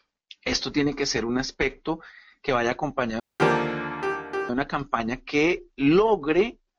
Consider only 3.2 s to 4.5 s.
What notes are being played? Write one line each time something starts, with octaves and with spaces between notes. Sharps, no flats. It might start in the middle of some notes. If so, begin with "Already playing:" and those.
D#2 D3 F3 A#3 D4 G4
G4
G4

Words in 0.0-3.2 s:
esto tiene que ser un aspecto que vaya acompañado